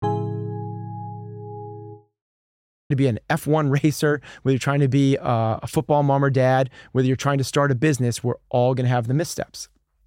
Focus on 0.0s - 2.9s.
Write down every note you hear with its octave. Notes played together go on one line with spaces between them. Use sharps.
A2 C#3 F3 E4 G#4 G#5